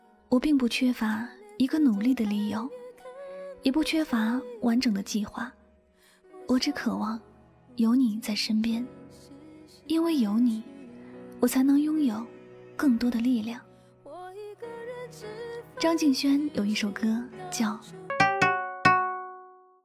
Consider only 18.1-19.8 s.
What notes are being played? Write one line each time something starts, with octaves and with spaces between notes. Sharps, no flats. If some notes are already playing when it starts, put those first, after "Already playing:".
Already playing: C#5
G4
F#4
F#4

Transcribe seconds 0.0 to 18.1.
我并不缺乏一个努力的理由，也不缺乏完整的计划，我只渴望有你在身边，因为有你，我才能拥有更多的力量。张敬轩有一首歌叫